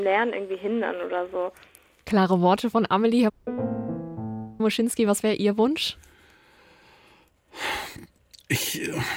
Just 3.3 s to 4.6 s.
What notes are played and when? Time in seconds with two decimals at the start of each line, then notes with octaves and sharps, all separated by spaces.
3.47 B3
3.58 A2 A#3 C4
3.88 E3
4.17 A2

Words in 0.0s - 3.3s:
Lernen irgendwie hindern oder so. Klare Worte von Amelie Herr